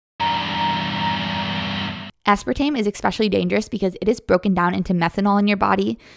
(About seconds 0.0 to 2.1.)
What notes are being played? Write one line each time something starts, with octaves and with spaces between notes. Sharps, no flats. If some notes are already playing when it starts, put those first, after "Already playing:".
E2 G2 A#5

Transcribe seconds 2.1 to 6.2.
Aspartame is especially dangerous because it is broken down into methanol in your body,